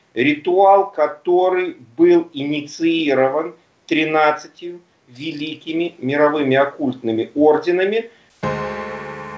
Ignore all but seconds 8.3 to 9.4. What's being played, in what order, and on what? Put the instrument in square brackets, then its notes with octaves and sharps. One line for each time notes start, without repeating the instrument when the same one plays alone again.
[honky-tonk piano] D2 D3 G#3 C5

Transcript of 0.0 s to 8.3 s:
ритуал, который был инициирован 13 великими мировыми оккультными орденами